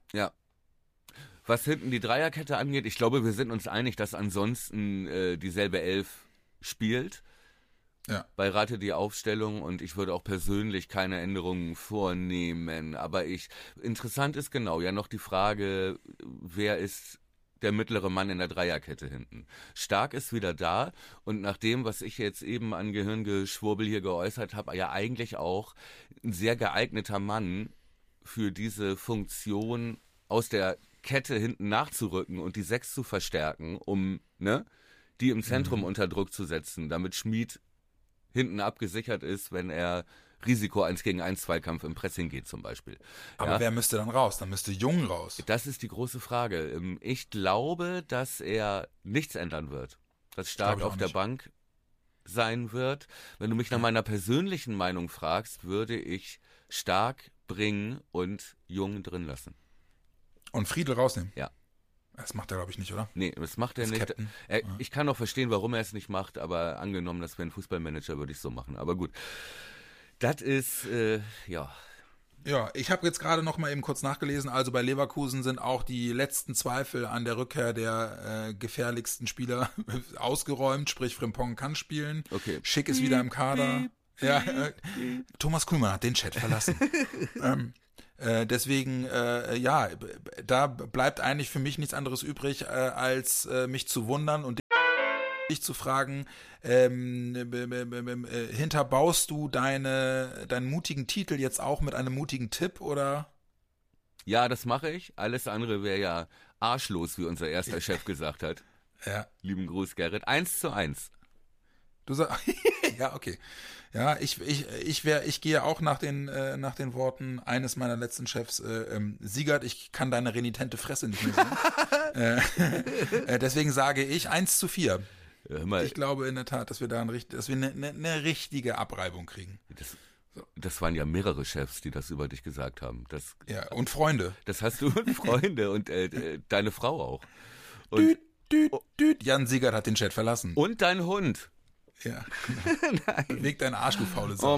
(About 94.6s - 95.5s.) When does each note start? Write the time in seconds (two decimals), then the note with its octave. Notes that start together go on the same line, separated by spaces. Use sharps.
94.71 A#4
94.76 E3 B4
94.96 A3 C#4 E4 C5